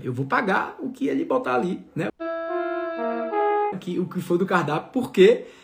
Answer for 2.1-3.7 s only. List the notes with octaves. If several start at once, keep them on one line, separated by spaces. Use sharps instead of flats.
E4
F4
A#3
G#4